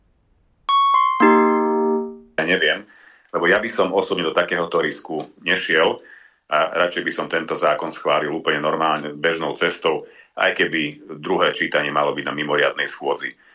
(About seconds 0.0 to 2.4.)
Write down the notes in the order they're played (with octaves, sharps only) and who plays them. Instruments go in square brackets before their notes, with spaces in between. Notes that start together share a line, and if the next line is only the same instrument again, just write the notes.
[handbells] C#6
C6
A#3 D#4 G4 C6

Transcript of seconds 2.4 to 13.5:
ja neviem, lebo ja by som osobne do takéhoto risku nešiel a radšej by som tento zákon schválil úplne normálne, bežnou cestou, aj keby druhé čítanie malo byť na mimoriadnej schôdzi.